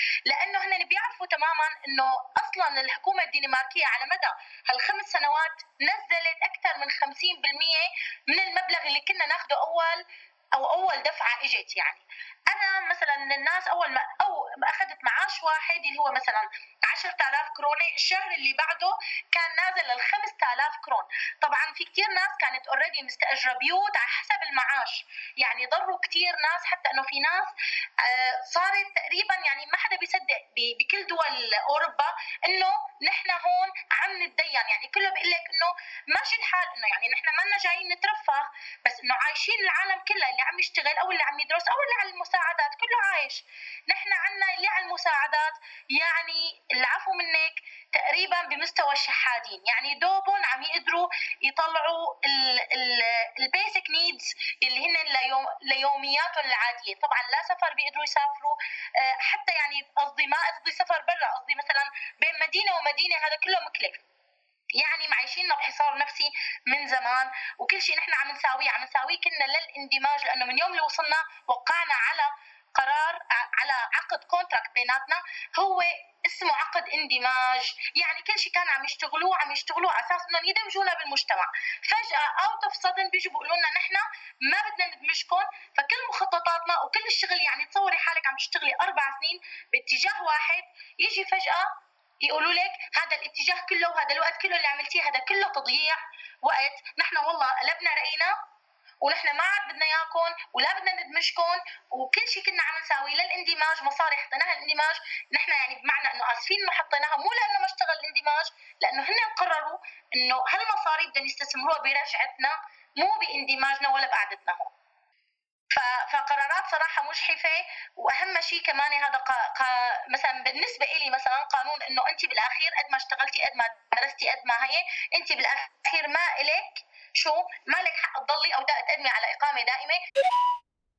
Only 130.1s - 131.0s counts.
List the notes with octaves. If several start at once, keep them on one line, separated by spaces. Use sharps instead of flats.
C#5
F#5
B5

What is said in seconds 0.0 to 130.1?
لأنه هن بيعرفوا تماما إنه أصلا الحكومة الدنماركية على مدى هالخمس سنوات نزلت أكثر من 50% من المبلغ اللي كنا ناخده أول أو أول دفعة إجت يعني. أنا مثلا الناس أول ما أو أخذت معاش واحد اللي هو مثلا 10000 كرونة. الشهر اللي بعده كان نازل لل 5000 كرون. طبعا في كثير ناس كانت اوريدي مستأجرة بيوت على حسب المعاش. يعني ضروا كثير ناس حتى إنه في ناس آه، صارت تقريبا يعني ما حدا بيصدق بكل دول أوروبا إنه نحن هون عم نتدين. يعني كله بيقول لك إنه ماشي الحال إنه يعني نحن ما جايين نترفه بس إنه عايشين العالم كله اللي عم يشتغل أو اللي عم يدرس أو اللي على المساعدات كله عايش. نحن عنا اللي على المساعدات يعني العفو منك تقريبا بمستوى الشحادين يعني دوبهم عم يقدروا يطلعوا ال basic needs اللي هن ليوم ليومياتهم العادية. طبعا لا سفر بيقدروا يسافروا آه، حتى يعني قصدي ما قصدي سفر برا قصدي مثلا بين مدينة ومدينة هذا كله مكلف. يعني معيشيننا بحصار نفسي من زمان وكل شيء نحن عم نساويه عم نساويه كنا للاندماج لأنه من يوم اللي وصلنا وقعنا على قرار على عقد contract بيناتنا هو اسمه عقد اندماج. يعني كل شيء كان عم يشتغلوه عم يشتغلوه على أساس إنهم يدمجونا بالمجتمع. فجأة out of sudden بيجوا بيقولوا لنا نحن ما بدنا ندمجكم. فكل مخططاتنا وكل الشغل يعني تصوري حالك عم تشتغلي أربع سنين باتجاه واحد. يجي فجأة يقولوا لك هذا الاتجاه كله وهذا الوقت كله اللي عملتيه هذا كله تضييع وقت. نحن والله قلبنا رأينا ونحن ما عاد بدنا إياكم ولا بدنا ندمجكم وكل شيء كنا عم نساوي للإندماج مصاري حطيناها الاندماج نحن يعني بمعنى إنه آسفين إنه حطيناها مو لأنه ما اشتغل الإندماج لأنه هن قرروا إنه هالمصاري بدهم يستثمروها برجعتنا مو بإندماجنا ولا بقعدتنا هون. فقرارات صراحة مجحفة وأهم شيء كمان هذا قا... قا... مثلا بالنسبة لي مثلا قانون إنه انت بالاخير قد ما اشتغلتي قد ما درستي قد ما هي انت بالاخير ما إلك شو مالك حق تضلي أو تقدمي على إقامة دائمة؟